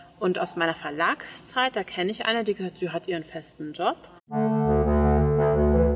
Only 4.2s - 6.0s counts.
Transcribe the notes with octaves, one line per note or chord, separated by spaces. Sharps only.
D3 A3
D3
D2
D2
D3
D3
D2
D2
E3